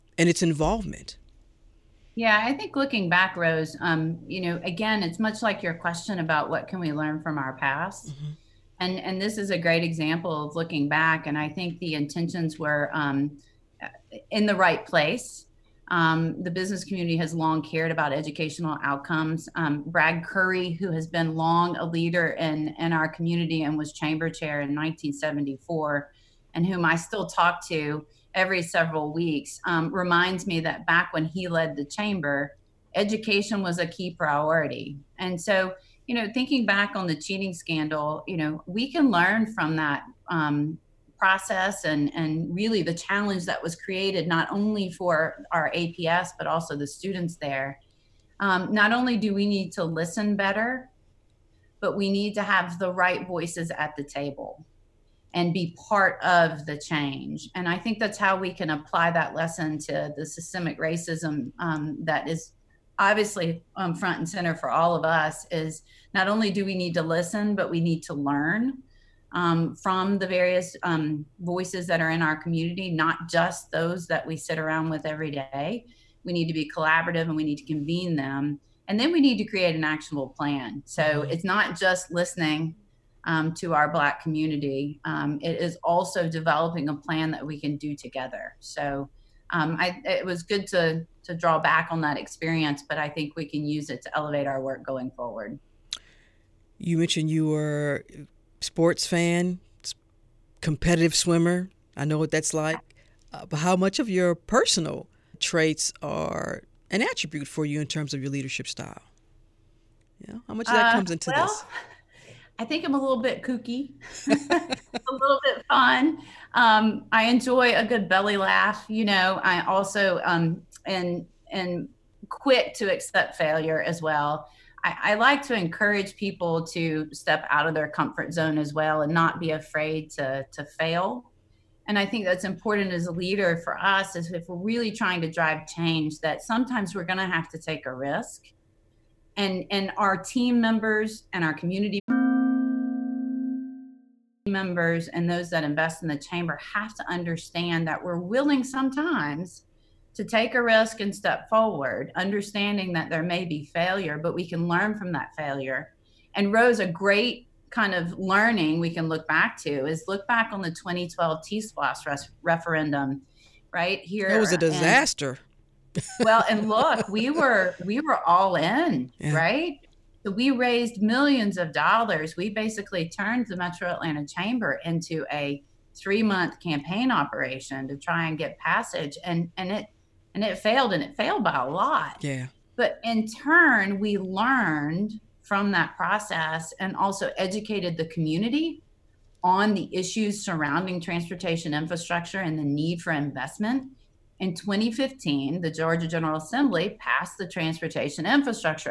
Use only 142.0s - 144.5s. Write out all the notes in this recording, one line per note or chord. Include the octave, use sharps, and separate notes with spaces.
A#3 C4 G6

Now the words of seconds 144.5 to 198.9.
members and those that invest in the chamber have to understand that we're willing sometimes to take a risk and step forward understanding that there may be failure but we can learn from that failure and rose a great kind of learning we can look back to is look back on the 2012 T-SPLOST res- referendum right here That was a and- disaster. well and look we were we were all in Yeah. right so we raised millions of dollars we basically turned the metro atlanta chamber into a three month campaign operation to try and get passage and and it and it failed and it failed by a lot Yeah. but in turn we learned from that process and also educated the community on the issues surrounding transportation infrastructure and the need for investment in 2015, the Georgia General Assembly passed the Transportation Infrastructure